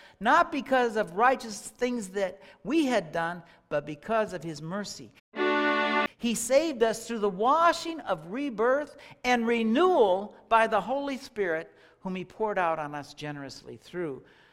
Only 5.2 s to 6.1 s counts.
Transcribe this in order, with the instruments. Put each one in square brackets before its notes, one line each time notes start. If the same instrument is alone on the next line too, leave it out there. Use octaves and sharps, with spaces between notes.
[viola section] A3 D4 F#4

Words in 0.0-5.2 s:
not because of righteous things that we had done, but because of his mercy.